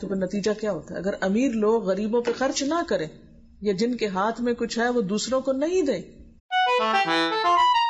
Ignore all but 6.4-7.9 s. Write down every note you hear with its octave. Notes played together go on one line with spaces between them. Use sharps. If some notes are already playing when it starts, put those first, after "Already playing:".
F#5
B4
A3
G4
E3
A4
F4
B5
A#5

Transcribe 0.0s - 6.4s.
تو پھر نتیجہ کیا ہوتا ہے؟ اگر امیر لوگ غریبوں پہ خرچ نہ کریں یا جن کے ہاتھ میں کچھ ہے، وہ دوسروں کو نہیں دے